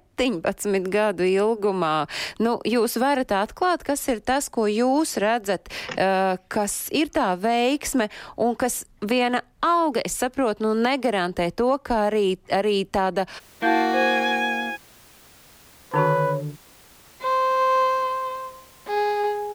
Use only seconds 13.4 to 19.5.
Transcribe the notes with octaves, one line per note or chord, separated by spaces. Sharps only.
A#3 E4 F#4 F5 A5 G6
C5 G#5
D3 D#3 D4 F#4 B4 C#5
C5
G#4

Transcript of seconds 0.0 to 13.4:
17 gadu ilgumā. Nu, jūs varat atklāt, kas ir tas, ko jūs redzat, uh, kas ir tā veiksme un kas viena auga, es saprotu, nu negarantē to, ka arī, arī tāda